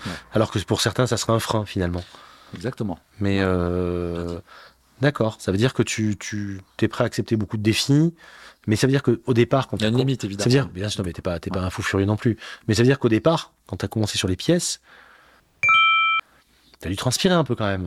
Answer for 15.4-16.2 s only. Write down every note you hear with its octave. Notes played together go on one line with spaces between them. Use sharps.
D7
E6
G7